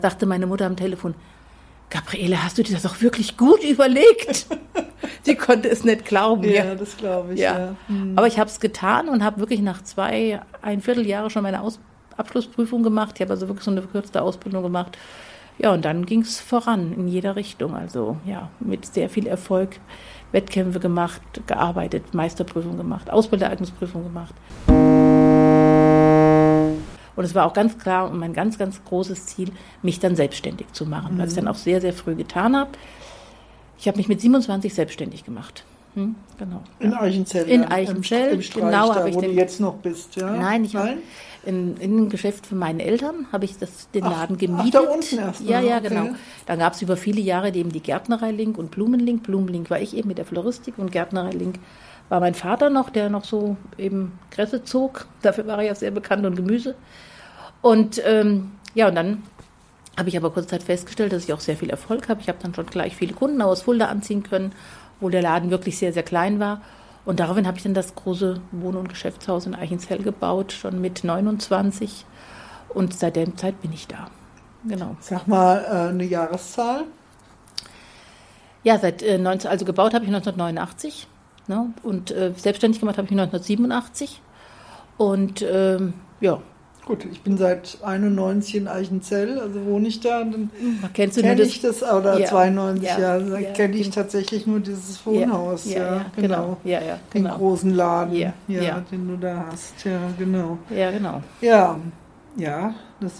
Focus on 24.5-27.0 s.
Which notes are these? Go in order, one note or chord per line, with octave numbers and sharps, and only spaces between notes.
D#3 C4